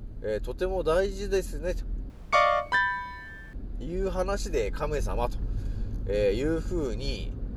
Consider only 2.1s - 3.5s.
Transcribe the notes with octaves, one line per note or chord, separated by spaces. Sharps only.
D5 D#5 F5 C#6 D6 C#7
B5 G6 A6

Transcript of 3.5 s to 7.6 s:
いう話で神様と、えーいう風に